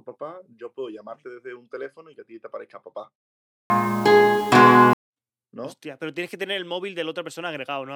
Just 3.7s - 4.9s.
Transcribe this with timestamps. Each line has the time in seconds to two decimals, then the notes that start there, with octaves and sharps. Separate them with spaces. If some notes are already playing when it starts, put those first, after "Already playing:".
Already playing: A#2 G#3
4.05 G#4
4.52 B2 G#3 F#4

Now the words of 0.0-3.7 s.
papá, yo puedo llamarte desde un teléfono y que a ti te aparezca papá.